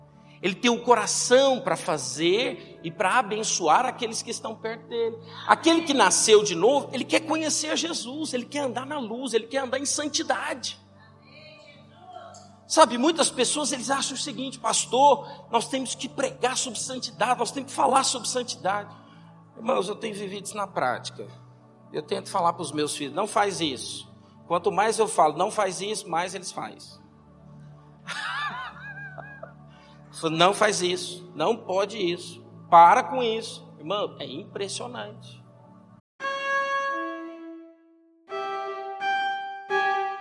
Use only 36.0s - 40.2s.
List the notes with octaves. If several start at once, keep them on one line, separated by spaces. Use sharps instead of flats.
C#5
E4
G4 E5
G5
G4 G#5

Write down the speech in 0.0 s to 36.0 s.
Ele tem o coração para fazer e para abençoar aqueles que estão perto dele. Aquele que nasceu de novo, ele quer conhecer a Jesus, ele quer andar na luz, ele quer andar em santidade. Sabe, muitas pessoas eles acham o seguinte, pastor, nós temos que pregar sobre santidade, nós temos que falar sobre santidade. Irmãos, eu tenho vivido isso na prática. Eu tento falar para os meus filhos, não faz isso. Quanto mais eu falo, não faz isso, mais eles fazem. Não faz isso, não pode isso, para com isso. Irmão, é impressionante.